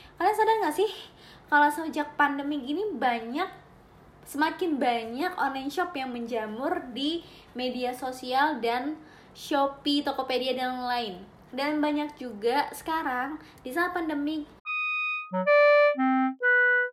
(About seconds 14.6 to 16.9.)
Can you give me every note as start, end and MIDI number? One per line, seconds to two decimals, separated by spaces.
14.66 15.25 87
15.33 15.41 54
15.46 15.90 74
15.97 16.27 60
16.43 16.85 71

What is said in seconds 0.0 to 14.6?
Kalian sadar nggak sih? Kalau sejak pandemi gini banyak semakin banyak online shop yang menjamur di media sosial dan Shopee, Tokopedia dan lain. Dan banyak juga sekarang di saat pandemi